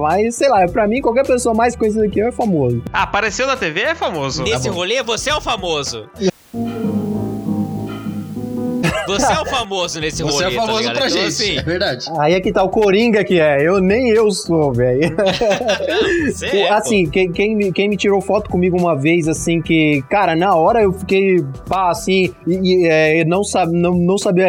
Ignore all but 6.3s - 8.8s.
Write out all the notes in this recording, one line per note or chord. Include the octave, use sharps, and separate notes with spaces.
A1 A#3
A3
G#2 D#3
G#3
A1
G#2 D#3
A1
G#2 D#3
A1 B3
B3
D#3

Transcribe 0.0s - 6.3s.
Mas, sei lá, pra mim, qualquer pessoa mais conhecida que eu é famoso. Ah, apareceu na TV é famoso. Nesse Tá rolê, você é o famoso.